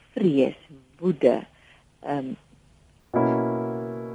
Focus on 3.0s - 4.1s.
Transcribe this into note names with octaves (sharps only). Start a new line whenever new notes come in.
B2 A#3 C#4 E4